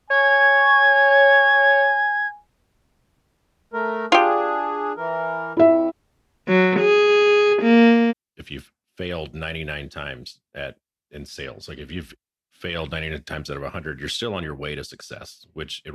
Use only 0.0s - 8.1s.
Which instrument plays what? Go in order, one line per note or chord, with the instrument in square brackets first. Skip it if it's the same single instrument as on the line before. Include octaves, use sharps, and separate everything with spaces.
[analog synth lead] C#5 [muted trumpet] G#5 [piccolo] G#6
[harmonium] A3 A#4
[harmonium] D4 G#4 [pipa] F4 G4
[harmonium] E3 A#4
[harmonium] F2 [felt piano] E4 E5
[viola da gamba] F#3
G#4
A#3